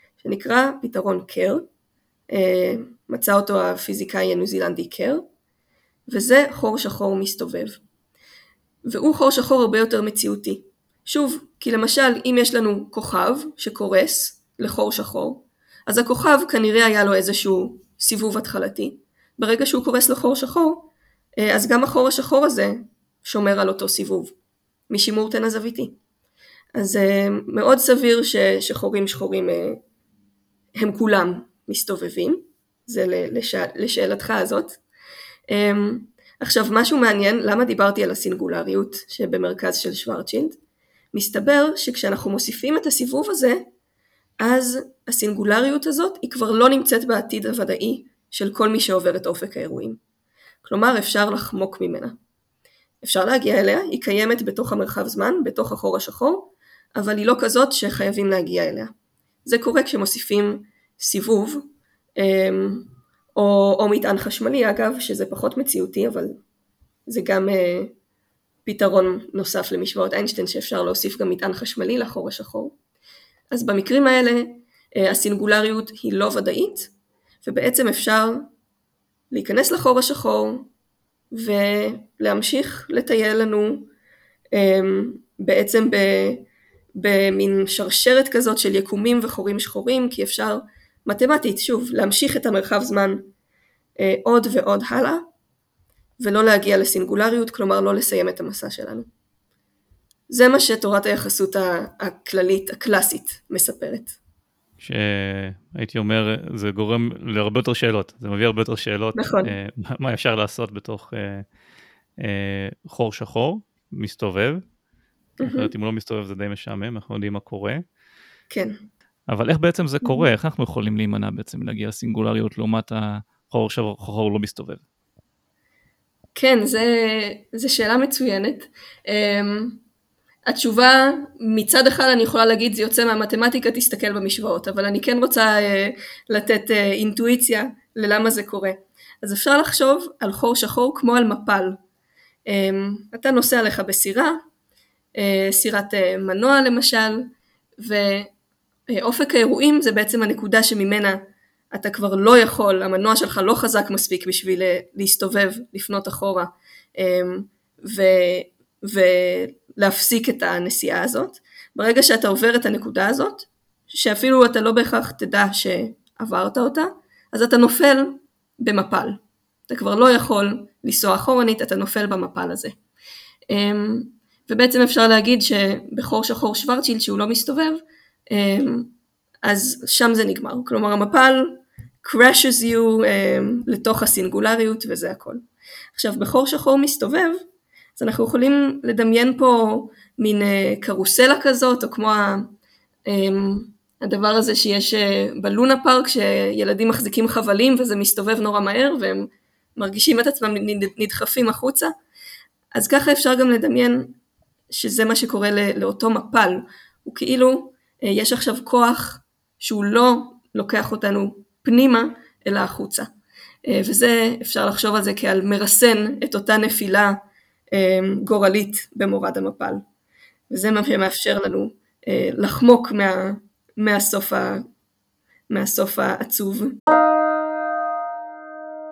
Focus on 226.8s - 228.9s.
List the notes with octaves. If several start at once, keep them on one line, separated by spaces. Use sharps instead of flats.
D#4 F5